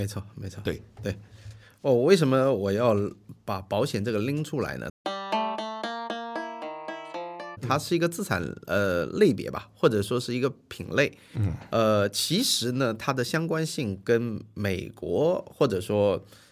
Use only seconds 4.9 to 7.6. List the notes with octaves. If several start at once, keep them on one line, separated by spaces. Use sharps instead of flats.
G3
A3
A3
A#3
A#3
E4
D#3
E4
F3
D5